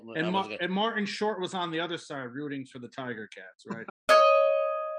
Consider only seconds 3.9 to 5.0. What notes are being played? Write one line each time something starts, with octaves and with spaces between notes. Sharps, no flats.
C#5 D#5